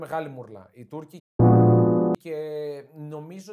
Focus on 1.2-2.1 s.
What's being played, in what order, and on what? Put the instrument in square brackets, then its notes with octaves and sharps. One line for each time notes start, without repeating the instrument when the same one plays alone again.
[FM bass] A#2 [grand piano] F3 G#3 B3 D4 F#4